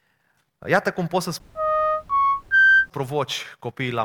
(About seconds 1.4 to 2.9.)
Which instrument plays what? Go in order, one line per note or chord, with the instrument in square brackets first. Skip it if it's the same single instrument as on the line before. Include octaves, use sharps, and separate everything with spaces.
[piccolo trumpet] D#5
C#6
G6